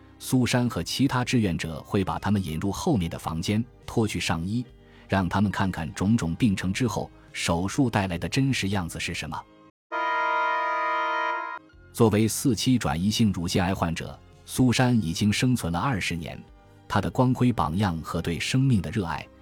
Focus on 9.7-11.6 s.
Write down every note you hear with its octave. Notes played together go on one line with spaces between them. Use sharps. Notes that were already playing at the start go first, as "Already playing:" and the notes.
E4 F4 A#4 D#5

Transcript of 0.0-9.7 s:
苏珊和其他志愿者会把他们引入后面的房间，脱去上衣，让他们看看种种病程之后手术带来的真实样子是什么。